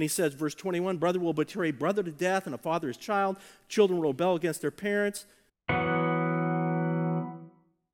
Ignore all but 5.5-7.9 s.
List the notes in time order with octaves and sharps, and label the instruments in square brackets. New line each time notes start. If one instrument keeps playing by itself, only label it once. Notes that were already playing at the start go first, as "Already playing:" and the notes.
[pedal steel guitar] E3 F#3 B3 F#5